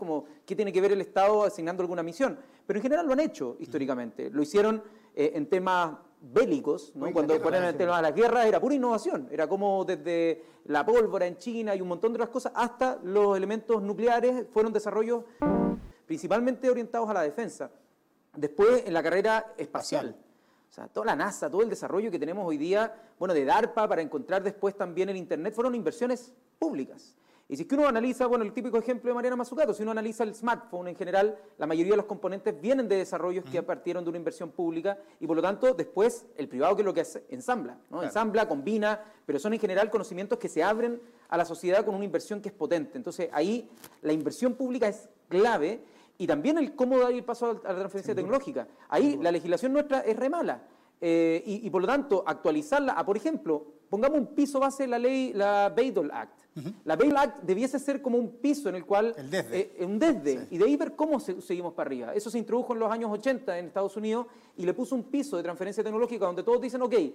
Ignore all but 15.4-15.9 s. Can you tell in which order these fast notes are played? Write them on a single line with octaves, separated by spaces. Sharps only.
D4 F3 G3 A#3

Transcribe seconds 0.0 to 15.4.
Como, ¿qué tiene que ver el Estado asignando alguna misión? Pero en general lo han hecho históricamente. Lo hicieron eh, en temas bélicos, ¿no? cuando ponen el tema de la guerra, era pura innovación, era como desde la pólvora en China y un montón de otras cosas, hasta los elementos nucleares fueron desarrollos